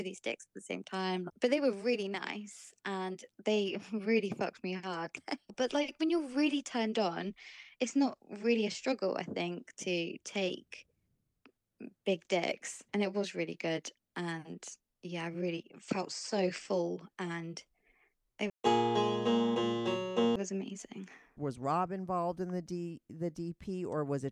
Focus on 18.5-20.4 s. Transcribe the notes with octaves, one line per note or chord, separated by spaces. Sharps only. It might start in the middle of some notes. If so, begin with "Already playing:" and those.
A#2 G#4
G#3
A#2
A#2
F#3
A#2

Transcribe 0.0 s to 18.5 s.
these dicks at the same time. But they were really nice, and they really fucked me hard. but like when you're really turned on, it's not really a struggle. I think to take big dicks, and it was really good. And yeah, I really felt so full, and it